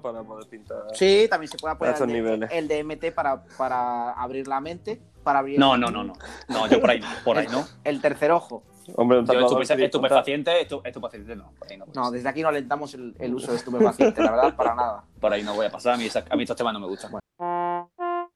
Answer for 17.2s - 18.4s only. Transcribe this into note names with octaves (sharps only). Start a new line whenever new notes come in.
F3
F4